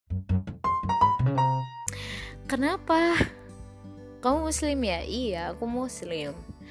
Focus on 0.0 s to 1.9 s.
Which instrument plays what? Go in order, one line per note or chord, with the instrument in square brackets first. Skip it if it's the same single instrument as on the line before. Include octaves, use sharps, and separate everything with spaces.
[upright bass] F#2
F#2
F2
[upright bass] F2 [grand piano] C6
[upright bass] F#2
[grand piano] A#5
[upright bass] G#2 [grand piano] B5
[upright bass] C3
C#3
[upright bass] C3 [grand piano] A#5